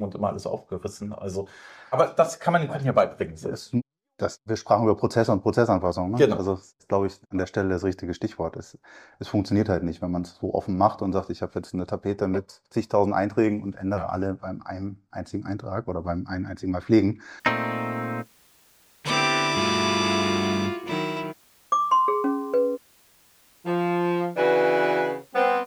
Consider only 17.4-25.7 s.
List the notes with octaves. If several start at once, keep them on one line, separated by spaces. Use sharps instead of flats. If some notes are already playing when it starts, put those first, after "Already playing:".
A#2 A3 C4 D#4
D3 B3 C4 E4 G4 D6
G2 A3 F4 F#4 G#4
D#3 F#3 E4
D6
C6
G#4
C#4
B4
F3
C#3 E3 D4 F#4 B4
G3 B3 C4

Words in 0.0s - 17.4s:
und immer alles aufgerissen. Also, aber das kann man den Kunden ja beibringen. Das ist das, wir sprachen über Prozesse und Prozessanpassung. Ne? Genau. Also das ist, glaube ich, an der Stelle das richtige Stichwort. Es, es funktioniert halt nicht, wenn man es so offen macht und sagt, ich habe jetzt eine Tapete mit zigtausend Einträgen und ändere alle beim einem einzigen Eintrag oder beim einen einzigen Mal pflegen,